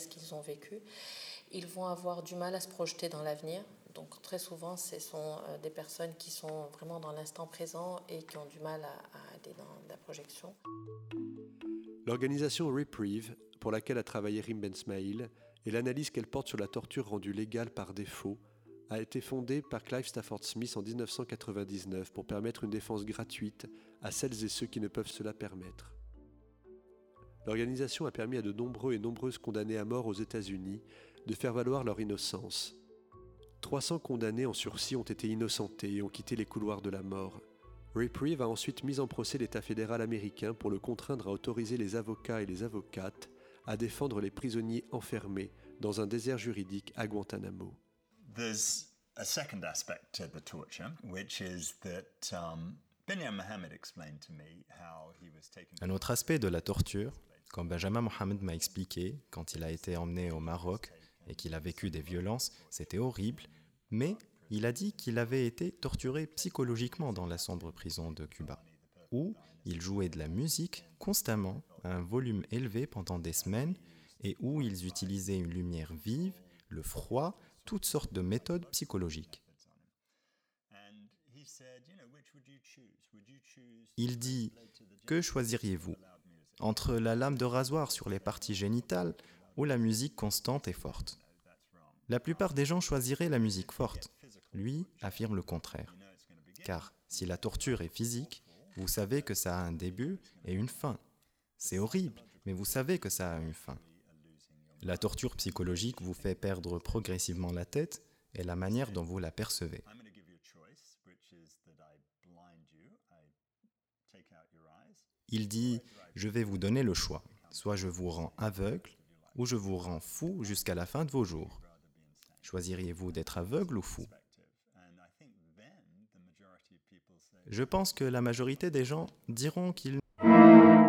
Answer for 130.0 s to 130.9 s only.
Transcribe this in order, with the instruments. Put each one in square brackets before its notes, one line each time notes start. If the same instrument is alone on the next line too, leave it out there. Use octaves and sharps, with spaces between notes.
[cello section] E3 A3 A#3 D#4 E4